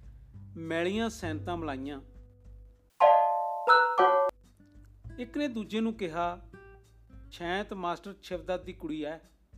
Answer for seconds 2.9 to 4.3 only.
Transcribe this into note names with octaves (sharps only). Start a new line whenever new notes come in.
D5 D#5 F5 F#5 A5 C6
B4 A#5 E6 F#6
F#4 C#5 F#5 A5 D6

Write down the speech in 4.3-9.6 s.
ਇੱਕ ਨੇ ਦੂਜੇ ਨੂੰ ਕਿਹਾ, ਛੈਂਤ ਮਾਸਟਰ ਸ਼ਿਵਦਤ ਦੀ ਕੁੜੀ ਐ।